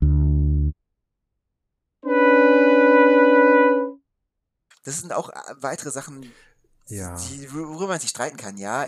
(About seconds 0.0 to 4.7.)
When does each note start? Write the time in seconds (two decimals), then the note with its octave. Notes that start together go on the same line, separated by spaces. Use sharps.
0.02 D2
2.06 C#4 D4 B4